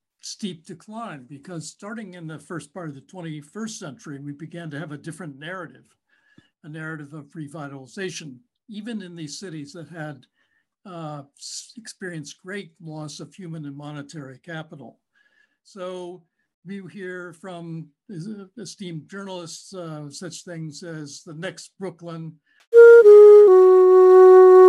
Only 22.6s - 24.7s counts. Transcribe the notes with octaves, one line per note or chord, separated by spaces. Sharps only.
A#4
G#4
F#4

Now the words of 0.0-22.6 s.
steep decline because starting in the first part of the 21st century, we began to have a different narrative, a narrative of revitalization, even in these cities that had uh, experienced great loss of human and monetary capital. So we hear from esteemed journalists uh, such things as the next Brooklyn,